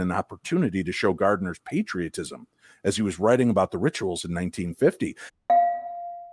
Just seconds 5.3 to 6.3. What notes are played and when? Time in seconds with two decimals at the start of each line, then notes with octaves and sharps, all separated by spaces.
5.50 F5